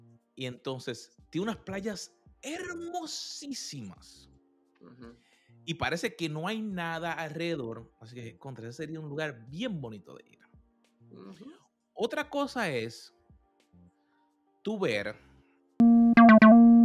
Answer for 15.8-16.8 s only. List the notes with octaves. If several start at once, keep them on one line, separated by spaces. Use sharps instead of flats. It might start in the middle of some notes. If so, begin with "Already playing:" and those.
Already playing: A#3
A#3
A3
A3
A#3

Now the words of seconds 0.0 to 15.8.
Y entonces tiene unas playas hermosísimas. Y parece que no hay nada alrededor. Así que contra ese sería un lugar bien bonito de ir. Otra cosa es tú ver